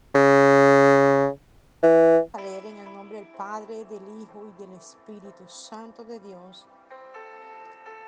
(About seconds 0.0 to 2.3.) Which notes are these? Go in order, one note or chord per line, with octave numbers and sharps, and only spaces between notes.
C#3
E3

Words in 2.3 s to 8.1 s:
a leer en el nombre del Padre, del Hijo y del Espíritu Santo de Dios,